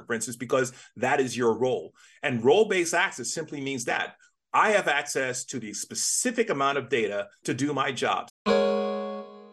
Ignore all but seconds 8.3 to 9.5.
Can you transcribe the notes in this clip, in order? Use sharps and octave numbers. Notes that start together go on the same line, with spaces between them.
G#3 F#4 A#4 C#5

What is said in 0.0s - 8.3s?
for instance, because that is your role. And role based access simply means that I have access to the specific amount of data to do my job.